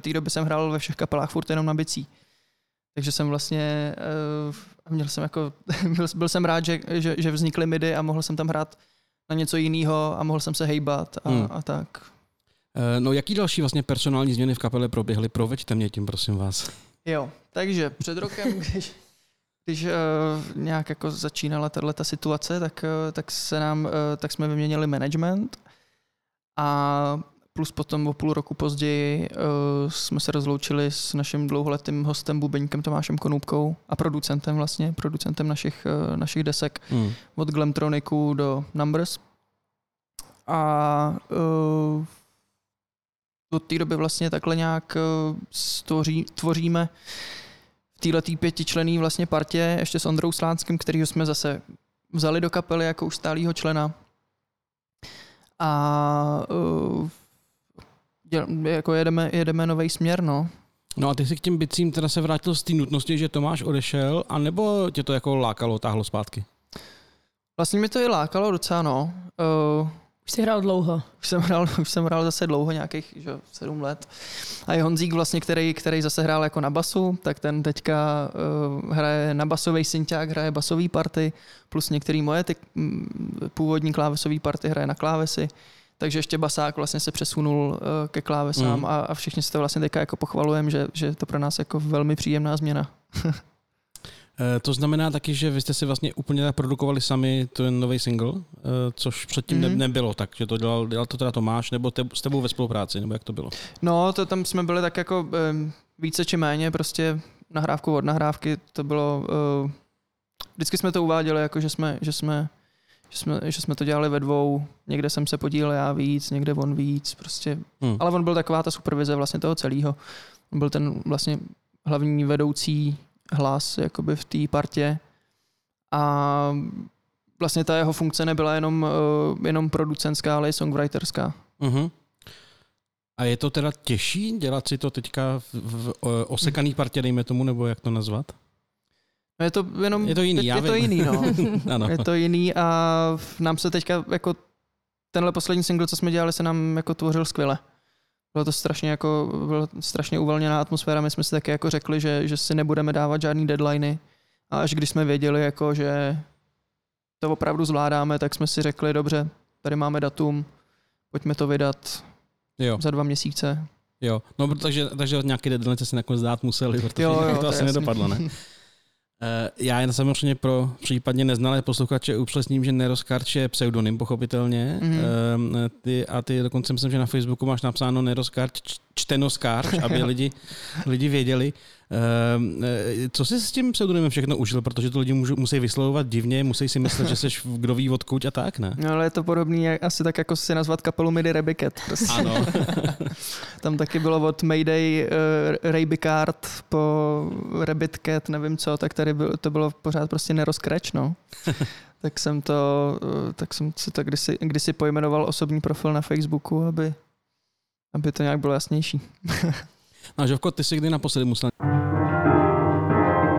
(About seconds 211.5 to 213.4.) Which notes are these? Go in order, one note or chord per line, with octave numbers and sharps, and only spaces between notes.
G2 D3
F2 D#3
F4
F2 C3 D#3 G#4
G4
G2 D#3
F2 C3 D#3 G#4
C5
D#3 C5